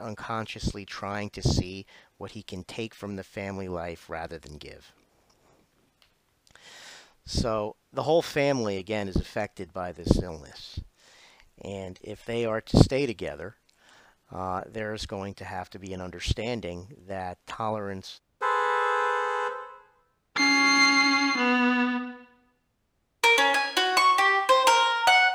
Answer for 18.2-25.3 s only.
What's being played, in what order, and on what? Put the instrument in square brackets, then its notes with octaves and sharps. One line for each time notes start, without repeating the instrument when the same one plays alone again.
[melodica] G#4 A4 B4 C5
[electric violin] C#4 C7
B3
[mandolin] A#4
C#4
G#5
F#4
C#6
G4
C5
A#4
F#5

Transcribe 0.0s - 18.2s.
unconsciously trying to see what he can take from the family life rather than give? So the whole family, again, is affected by this illness. And if they are to stay together, uh, there's going to have to be an understanding that tolerance,